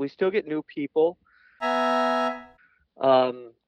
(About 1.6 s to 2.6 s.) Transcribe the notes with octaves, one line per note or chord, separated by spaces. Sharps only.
B3 E5 G#5 A#5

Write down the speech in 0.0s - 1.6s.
We still get new people.